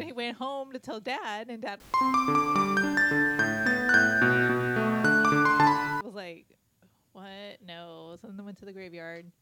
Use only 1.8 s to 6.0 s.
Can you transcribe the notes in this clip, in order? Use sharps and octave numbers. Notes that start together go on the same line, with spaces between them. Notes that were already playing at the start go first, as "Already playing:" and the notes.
C6
C4
D6
D3
D6
G3 D6
G6
D4
A6
D3
A2 G6
B3 A6
F#6
A2 G6
B2
B2
A3
D3 F#6
D6
D3
C6
D3 A5
B5